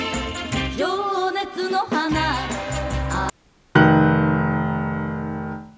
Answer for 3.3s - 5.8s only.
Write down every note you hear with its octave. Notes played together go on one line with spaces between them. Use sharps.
F1 D#3 F#6